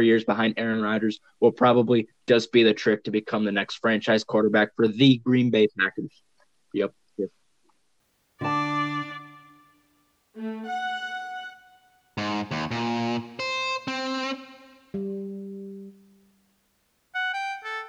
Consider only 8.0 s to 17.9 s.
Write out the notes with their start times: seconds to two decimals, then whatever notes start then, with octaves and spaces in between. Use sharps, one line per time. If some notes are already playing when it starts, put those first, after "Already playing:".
8.41 D3 D4 D5 A5
10.38 A3
10.70 F#5
12.18 G#2
12.51 D#2
12.71 A#2
13.40 C5
13.88 C4
14.94 G3
17.15 F#5
17.34 G5
17.64 A4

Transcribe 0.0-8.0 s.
years behind Aaron Rodgers will probably just be the trick to become the next franchise quarterback for the Green Bay Packers. Yep. yep.